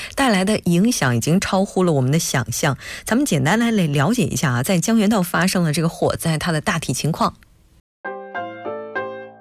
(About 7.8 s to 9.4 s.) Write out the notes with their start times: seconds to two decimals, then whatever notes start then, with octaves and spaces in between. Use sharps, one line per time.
8.05 G3 G4 C5
8.35 A2 C5 F5
8.65 A1 A4 D5
8.95 A1 G4 C5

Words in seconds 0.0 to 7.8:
带来的影响，已经超乎了我们的想象。咱们简单来来了解一下啊，在江原道发生了这个火灾，它的大体情况。